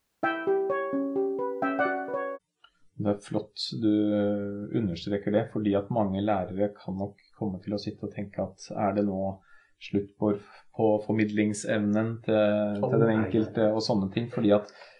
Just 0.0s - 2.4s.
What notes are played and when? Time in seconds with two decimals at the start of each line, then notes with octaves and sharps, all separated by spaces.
0.23 E4 E5 G5
0.47 G4
0.70 C#5
0.93 C#4
1.16 G4
1.39 B4
1.62 C#4 E5 G5
1.79 D5 F#5
1.85 F#4
2.08 B4
2.14 C#5